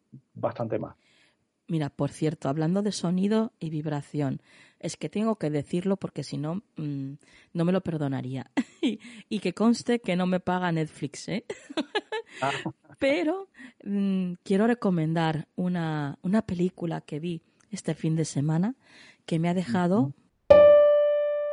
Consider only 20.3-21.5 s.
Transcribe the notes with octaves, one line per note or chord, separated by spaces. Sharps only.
D5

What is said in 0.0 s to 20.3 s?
bastante más. Mira, por cierto, hablando de sonido y vibración, es que tengo que decirlo porque si no, mmm, no me lo perdonaría. y, y, que conste que no me paga Netflix, ¿eh? ah. Pero mmm, quiero recomendar una, una película que vi este fin de semana que me ha dejado, uh -huh.